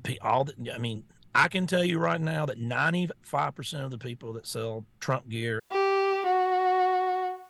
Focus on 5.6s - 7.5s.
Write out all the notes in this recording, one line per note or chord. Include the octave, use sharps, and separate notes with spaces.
G4
F#4